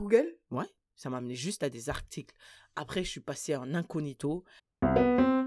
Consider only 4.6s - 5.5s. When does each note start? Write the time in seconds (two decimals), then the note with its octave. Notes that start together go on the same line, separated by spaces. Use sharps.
4.82 C2
4.96 B3
5.18 C4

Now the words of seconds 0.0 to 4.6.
Google? Ouais, ça m'a amené juste à des articles. Après, je suis passée en incognito.